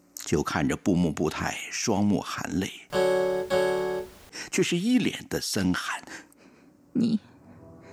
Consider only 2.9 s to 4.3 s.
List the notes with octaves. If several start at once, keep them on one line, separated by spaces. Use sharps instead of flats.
D3 F#3 C#4
D3 F#3 C#4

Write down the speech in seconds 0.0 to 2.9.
就看着布木布泰双目含泪，